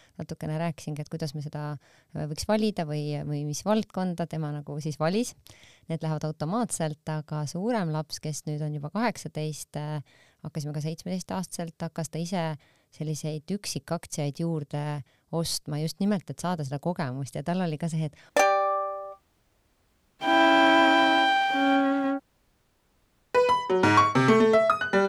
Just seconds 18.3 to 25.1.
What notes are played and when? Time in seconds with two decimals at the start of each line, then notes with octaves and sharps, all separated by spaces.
18.36 G4 D5
20.25 C#4 E4 G5
21.53 C#4
23.34 B4
23.49 B5
23.70 F#3
23.83 G#2
23.97 C#6
24.15 C3
24.28 A3
24.40 A3
24.53 E5
24.70 D#6
24.81 F#6
24.93 G3